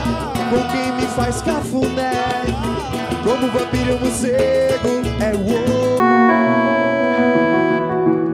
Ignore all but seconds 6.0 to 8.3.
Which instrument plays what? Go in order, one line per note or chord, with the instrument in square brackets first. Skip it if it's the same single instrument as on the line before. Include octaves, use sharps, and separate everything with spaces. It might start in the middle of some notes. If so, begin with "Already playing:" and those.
Already playing: [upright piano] B2 A#3 G#4 [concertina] F#4
[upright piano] A#3
[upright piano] C#4 [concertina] E4
[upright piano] B2
C#4
C#4
B3
B3
E3
F#4
E3
F#4
E3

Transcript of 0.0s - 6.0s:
com quem me faz cafuné. Como vampiro morcego, é o